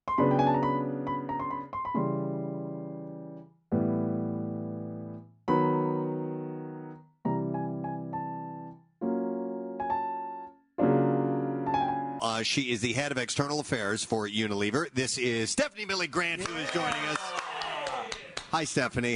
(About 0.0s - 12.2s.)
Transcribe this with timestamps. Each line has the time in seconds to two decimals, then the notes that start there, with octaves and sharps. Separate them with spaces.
0.08 C6
0.18 C#3 F#3 B3 D4 B5
0.31 G5
0.39 G#5
0.47 A5
0.54 A#5
0.63 B5
1.07 B5
1.29 A#5
1.39 C6
1.50 B5
1.73 C6
1.85 B5
1.94 C#3 E3 G3 C6
3.72 A2 E3 G3 B3
5.48 D#3 F#3 B3 B5
7.25 C3 E3 G3 A#5
7.54 G#5
7.84 G#5
8.13 A5
9.01 F#3 A#3 C#4 F4
9.80 G#5
9.90 A5
10.78 C#3 F#3 A#3 D4 F4
11.66 A5
11.74 G#5
11.81 G5
11.88 G#5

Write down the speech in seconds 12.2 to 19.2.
Uh, she is the head of external affairs for Unilever. This is Stephanie Millie Grant who is joining us. Hi, Stephanie.